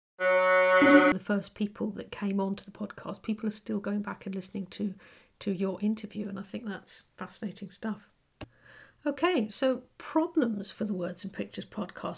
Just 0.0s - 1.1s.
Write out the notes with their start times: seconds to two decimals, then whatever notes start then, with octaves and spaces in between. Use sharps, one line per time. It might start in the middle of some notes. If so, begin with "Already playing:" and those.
0.21 F#3
0.82 D4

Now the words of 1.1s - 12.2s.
the first people that came onto the podcast. People are still going back and listening to to your interview. And I think that's fascinating stuff. Okay, so problems for the Words and Pictures podcast.